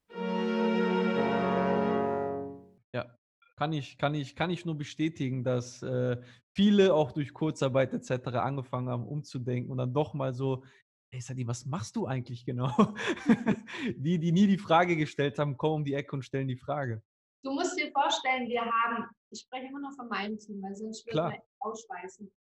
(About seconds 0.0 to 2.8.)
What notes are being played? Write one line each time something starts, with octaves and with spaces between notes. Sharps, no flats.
F#3 A3 A#4
F#2 A#2 C#3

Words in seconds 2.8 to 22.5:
Ja, kann ich, kann ich, kann ich nur bestätigen, dass äh, viele auch durch Kurzarbeit etc. angefangen haben, umzudenken und dann doch mal so Ey, Sadi, was machst du eigentlich genau? die, die nie die Frage gestellt haben, kommen um die Ecke und stellen die Frage. Du musst dir vorstellen, wir haben, ich spreche immer noch von meinem Team, weil sonst würde man ausschweißen,